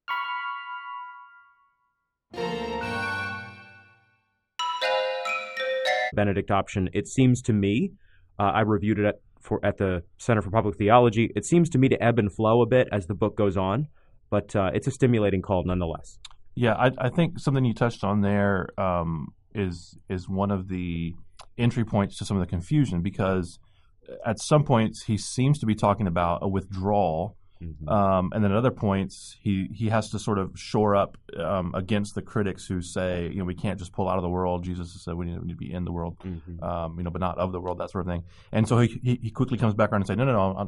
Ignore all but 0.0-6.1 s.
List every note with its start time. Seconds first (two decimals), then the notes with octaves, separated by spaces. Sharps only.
0.08 B5 C#6 F6
2.34 D2 F3 A#3 F4 A4 A#4 C5 A#5
2.81 G2 A#2 D4 G5 A5 C#6 F#6 E7
4.59 B5 E6
4.82 C5 D#5 F5 G#5 F#6 F7
5.25 E6 D7 D#7
5.57 C5 A#6
5.85 D5 D#5 F#5 A6 B6 C7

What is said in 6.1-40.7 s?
Benedict option. It seems to me, uh, I reviewed it at, for, at the Center for Public Theology, it seems to me to ebb and flow a bit as the book goes on, but uh, it's a stimulating call nonetheless. Yeah, I, I, think something you touched on there um, is is one of the entry points to some of the confusion because at some points he seems to be talking about a withdrawal. Mm-hmm. Um, and then at other points, he, he has to sort of shore up um, against the critics who say, you know, we can't just pull out of the world. Jesus said we need, we need to be in the world, mm-hmm. um, you know, but not of the world, that sort of thing. And so he, he, he quickly comes back around and say, no, no, no,